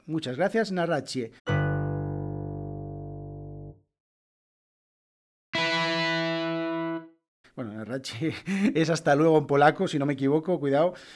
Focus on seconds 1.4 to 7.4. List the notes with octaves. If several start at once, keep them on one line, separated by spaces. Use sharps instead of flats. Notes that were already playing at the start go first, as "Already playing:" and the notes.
G1 B4 F#6
E4 B4